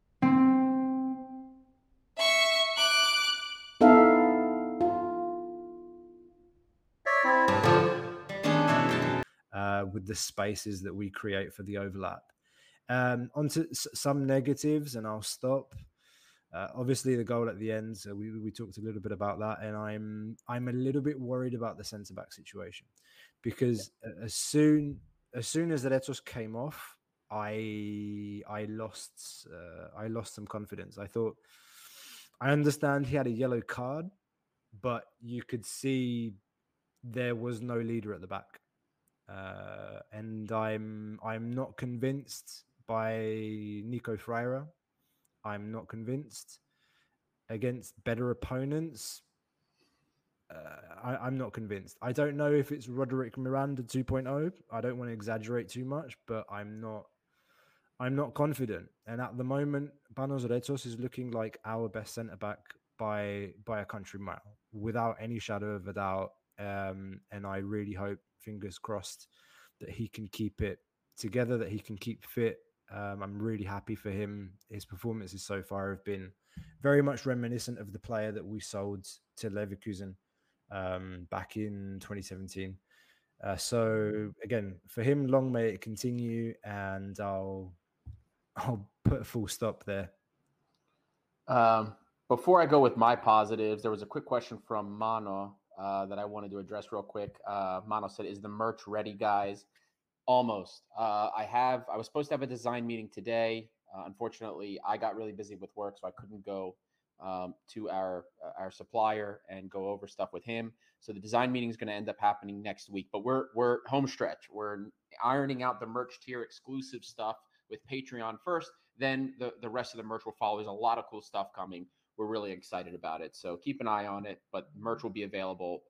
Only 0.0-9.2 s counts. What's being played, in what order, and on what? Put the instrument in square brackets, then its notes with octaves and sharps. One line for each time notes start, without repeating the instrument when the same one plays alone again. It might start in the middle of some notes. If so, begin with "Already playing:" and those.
[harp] C4
[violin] E5 C#6
D6 F#6
[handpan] B3 D#4 E4 A4 E5 F5
F4
[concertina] C#5 D5 E5
C4 E4
[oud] G2 [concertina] A5
[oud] D3 F3
[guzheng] G3
D#3 G#3 B3 C#4 D4 G#4
B2 E3 C#5 E5
F#2 G5 A5
F#2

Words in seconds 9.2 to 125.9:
uh, with the spaces that we create for the overlap. Um, onto s- some negatives, and I'll stop. Uh, obviously, the goal at the end. So we, we talked a little bit about that, and I'm I'm a little bit worried about the centre back situation because yeah. as soon as soon as Retos came off, I I lost uh, I lost some confidence. I thought I understand he had a yellow card, but you could see there was no leader at the back, uh, and I'm I'm not convinced by Nico Freire. I'm not convinced against better opponents. Uh, I, am not convinced. I don't know if it's Roderick Miranda 2.0. I don't want to exaggerate too much, but I'm not. I'm not confident. And at the moment, Panos Retsos is looking like our best centre back by by a country mile, without any shadow of a doubt. Um, and I really hope, fingers crossed, that he can keep it together, that he can keep fit. Um, I'm really happy for him. His performances so far have been very much reminiscent of the player that we sold to Leverkusen um, back in 2017. Uh, so again, for him, long may it continue, and I'll I'll put a full stop there. Um, before I go with my positives, there was a quick question from Mano uh, that I wanted to address real quick. Uh, Mano said, "Is the merch ready, guys?" Almost. Uh, I have. I was supposed to have a design meeting today. Uh, unfortunately, I got really busy with work, so I couldn't go um, to our uh, our supplier and go over stuff with him. So the design meeting is going to end up happening next week. But we're we're home stretch. We're ironing out the merch tier exclusive stuff with Patreon first. Then the the rest of the merch will follow. There's a lot of cool stuff coming we're really excited about it. So keep an eye on it, but merch will be available.